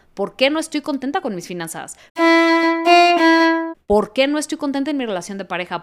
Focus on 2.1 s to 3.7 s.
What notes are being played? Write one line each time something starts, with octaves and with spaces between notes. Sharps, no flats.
E4
F4
E4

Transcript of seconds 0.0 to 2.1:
¿Por qué no estoy contenta con mis finanzas?